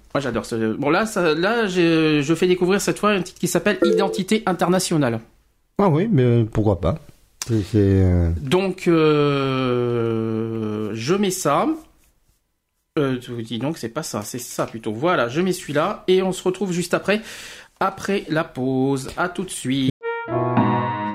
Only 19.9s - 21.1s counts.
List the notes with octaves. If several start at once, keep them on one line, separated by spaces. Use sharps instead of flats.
A#4
B2 E4 F4
G#2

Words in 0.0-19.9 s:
Moi j'adore ce. Bon là, ça, là, je, je fais découvrir cette fois un titre qui s'appelle Identité internationale. Ah oui, mais euh, pourquoi pas. Euh, Donc euh, je mets ça. Euh, tu vous dis donc c'est pas ça, c'est ça plutôt. Voilà, je mets celui-là et on se retrouve juste après. Après la pause, à tout de suite.